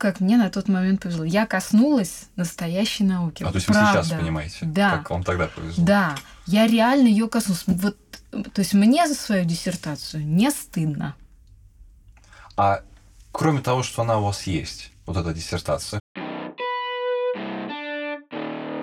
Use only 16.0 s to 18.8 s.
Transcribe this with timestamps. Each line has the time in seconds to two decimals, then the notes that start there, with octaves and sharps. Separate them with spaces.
16.17 F#2 D#3
16.60 B4
17.36 G2 C3
17.70 D4
18.32 A#2 D#3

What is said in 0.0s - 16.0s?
как мне на тот момент повезло. Я коснулась настоящей науки. А то есть Правда. вы сейчас понимаете, да. как вам тогда повезло? Да, я реально ее коснулась. Вот, то есть мне за свою диссертацию не стыдно. А кроме того, что она у вас есть, вот эта диссертация,